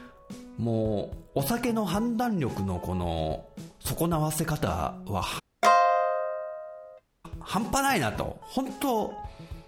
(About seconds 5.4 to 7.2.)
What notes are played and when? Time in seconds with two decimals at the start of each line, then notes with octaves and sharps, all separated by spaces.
5.63 C5 D#5 F5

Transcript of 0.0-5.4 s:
もう、お酒の判断力のこの、損なわせ方は